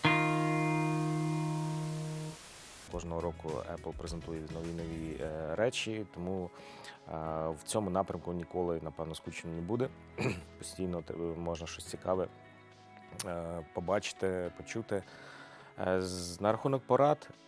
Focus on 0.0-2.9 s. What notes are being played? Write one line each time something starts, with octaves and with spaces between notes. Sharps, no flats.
D#3 F4